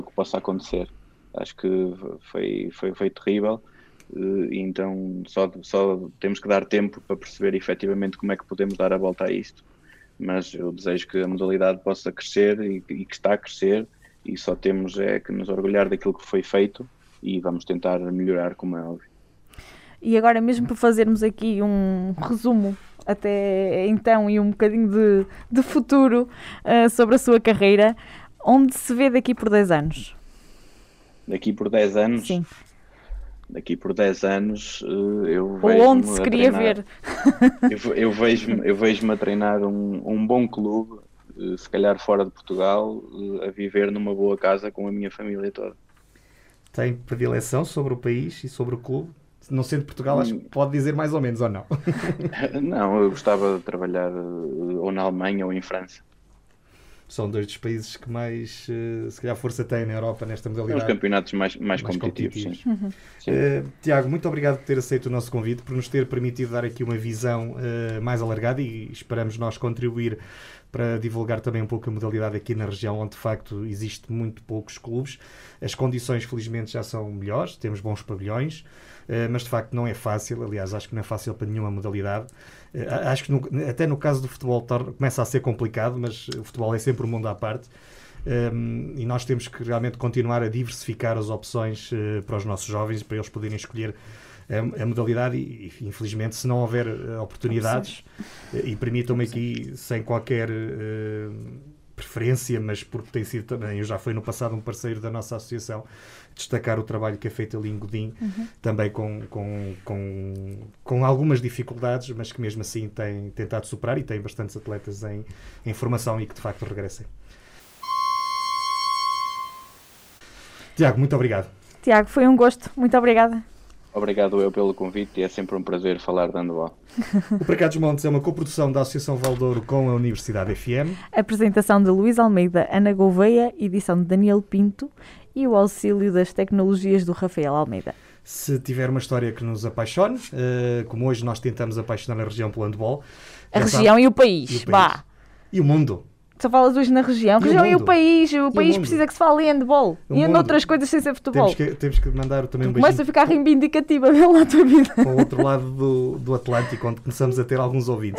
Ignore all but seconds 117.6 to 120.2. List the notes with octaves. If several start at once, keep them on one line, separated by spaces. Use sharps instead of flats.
C6 C#6